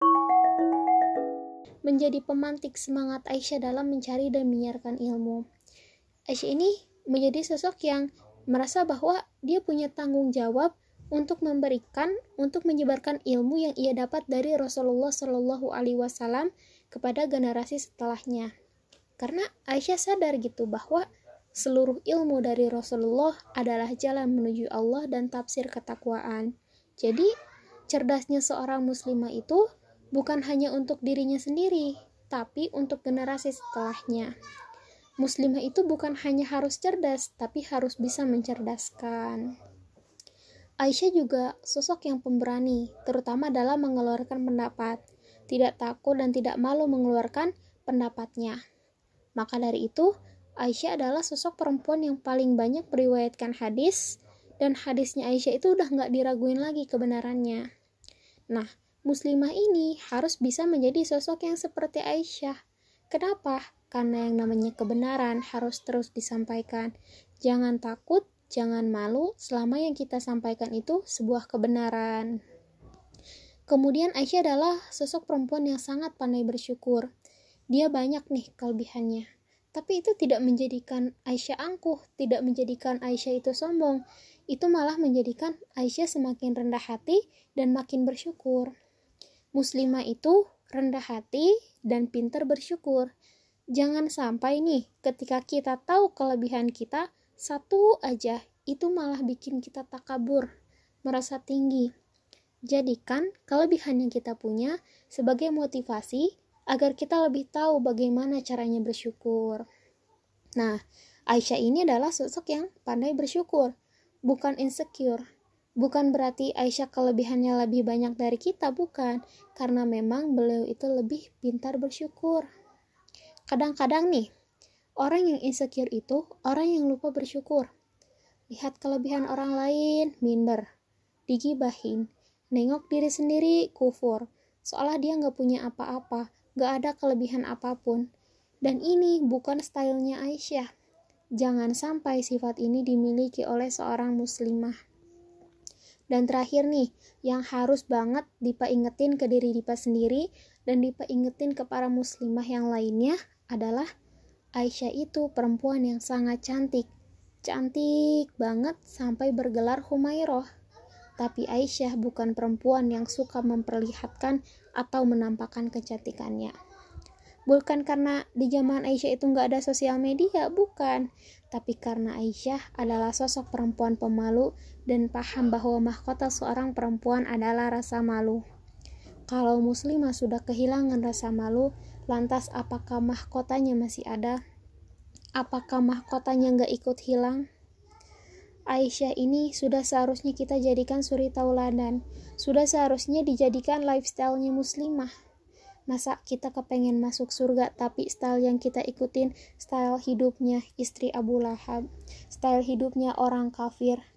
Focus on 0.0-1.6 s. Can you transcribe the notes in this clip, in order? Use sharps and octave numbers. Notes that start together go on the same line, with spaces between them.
E4 C#5 C#6
G#5
F#5
E5
E4 C#5 E5
G#5
F#5
E5
C#4 G#4 B4 E5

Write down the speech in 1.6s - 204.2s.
menjadi pemantik semangat Aisyah dalam mencari dan menyiarkan ilmu. Aisyah ini menjadi sosok yang merasa bahwa dia punya tanggung jawab untuk memberikan, untuk menyebarkan ilmu yang ia dapat dari Rasulullah Shallallahu Alaihi Wasallam kepada generasi setelahnya. Karena Aisyah sadar gitu bahwa seluruh ilmu dari Rasulullah adalah jalan menuju Allah dan tafsir ketakwaan. Jadi, cerdasnya seorang muslimah itu bukan hanya untuk dirinya sendiri, tapi untuk generasi setelahnya. Muslimah itu bukan hanya harus cerdas, tapi harus bisa mencerdaskan. Aisyah juga sosok yang pemberani, terutama dalam mengeluarkan pendapat, tidak takut dan tidak malu mengeluarkan pendapatnya. Maka dari itu, Aisyah adalah sosok perempuan yang paling banyak meriwayatkan hadis, dan hadisnya Aisyah itu udah nggak diraguin lagi kebenarannya. Nah, muslimah ini harus bisa menjadi sosok yang seperti Aisyah. Kenapa? Karena yang namanya kebenaran harus terus disampaikan. Jangan takut, jangan malu selama yang kita sampaikan itu sebuah kebenaran. Kemudian Aisyah adalah sosok perempuan yang sangat pandai bersyukur. Dia banyak nih kelebihannya. Tapi itu tidak menjadikan Aisyah angkuh, tidak menjadikan Aisyah itu sombong. Itu malah menjadikan Aisyah semakin rendah hati dan makin bersyukur. Muslimah itu rendah hati dan pintar bersyukur. Jangan sampai nih, ketika kita tahu kelebihan kita, satu aja itu malah bikin kita takabur, merasa tinggi. Jadikan kelebihan yang kita punya sebagai motivasi agar kita lebih tahu bagaimana caranya bersyukur. Nah, Aisyah ini adalah sosok yang pandai bersyukur, bukan insecure. Bukan berarti Aisyah kelebihannya lebih banyak dari kita, bukan. Karena memang beliau itu lebih pintar bersyukur. Kadang-kadang nih, orang yang insecure itu orang yang lupa bersyukur. Lihat kelebihan orang lain, minder. Digibahin. Nengok diri sendiri, kufur. Seolah dia nggak punya apa-apa, nggak ada kelebihan apa pun. Dan ini bukan stylenya Aisyah. Jangan sampai sifat ini dimiliki oleh seorang muslimah. Dan terakhir nih, yang harus banget Dipa ingetin ke diri Dipa sendiri dan Dipa ingetin ke para muslimah yang lainnya adalah Aisyah itu perempuan yang sangat cantik. Cantik banget sampai bergelar Humairah. Tapi Aisyah bukan perempuan yang suka memperlihatkan atau menampakkan kecantikannya. Bukan karena di zaman Aisyah itu nggak ada sosial media, bukan. Tapi karena Aisyah adalah sosok perempuan pemalu dan paham bahwa mahkota seorang perempuan adalah rasa malu. Kalau muslimah sudah kehilangan rasa malu, lantas apakah mahkotanya masih ada? Apakah mahkotanya nggak ikut hilang? Aisyah ini sudah seharusnya kita jadikan suri tauladan. Sudah seharusnya dijadikan lifestyle-nya muslimah masa kita kepengen masuk surga tapi style yang kita ikutin style hidupnya istri Abu Lahab style hidupnya orang kafir